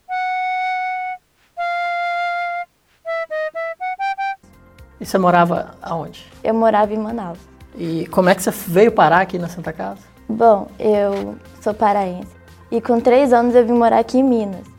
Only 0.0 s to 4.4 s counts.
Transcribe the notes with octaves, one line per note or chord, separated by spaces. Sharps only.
F#5
F5
E5
D#5
E5
F#5
G5
G5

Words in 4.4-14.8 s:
E você morava aonde? Eu morava em Manaus. E como é que você veio parar aqui na Santa Casa? Bom, eu sou paraense. E com 3 anos eu vim morar aqui em Minas.